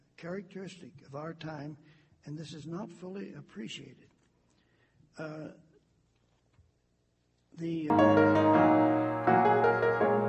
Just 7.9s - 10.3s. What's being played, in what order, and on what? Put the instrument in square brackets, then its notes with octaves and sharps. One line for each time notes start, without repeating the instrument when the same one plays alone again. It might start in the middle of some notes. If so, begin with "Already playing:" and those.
Already playing: [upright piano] G#2 D#3 A#3
C#5
A#4
D#4
A#2 F#3 A#3
A#2 F#3 A#3 F#4
G#4
A#4
A#4
A#2 G#3 C#5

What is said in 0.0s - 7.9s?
characteristic of our time, and this is not fully appreciated. Uh, the